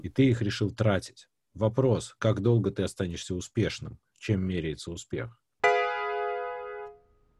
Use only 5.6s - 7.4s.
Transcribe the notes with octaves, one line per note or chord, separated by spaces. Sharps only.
G#4 B4 F5 B6 D7